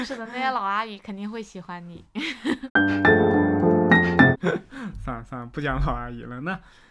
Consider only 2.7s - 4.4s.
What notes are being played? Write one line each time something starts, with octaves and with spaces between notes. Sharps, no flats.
G2 G6
F3 A3 A6
G2
F3 A3
F2 A#6
C3 A6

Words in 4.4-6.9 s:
算了算了，不讲老阿姨了。那